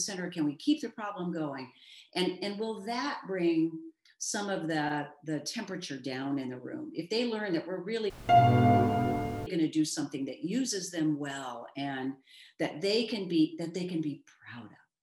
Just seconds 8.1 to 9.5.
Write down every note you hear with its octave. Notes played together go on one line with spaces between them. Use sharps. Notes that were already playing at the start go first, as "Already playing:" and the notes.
G#2 B2 D3 F5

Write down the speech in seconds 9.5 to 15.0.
going to do something that uses them well and that they can be that they can be proud of